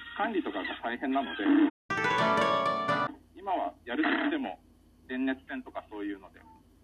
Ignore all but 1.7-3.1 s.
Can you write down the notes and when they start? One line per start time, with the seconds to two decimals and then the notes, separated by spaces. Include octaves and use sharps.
1.90 G4
1.97 A4
2.04 B4
2.10 C#5
2.18 B2 F#3 A3 C#4 D5
2.37 C#5 D5
2.66 D5
2.88 C#3 G3 B3 D4 D5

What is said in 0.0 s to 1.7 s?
管理とかが大変なので、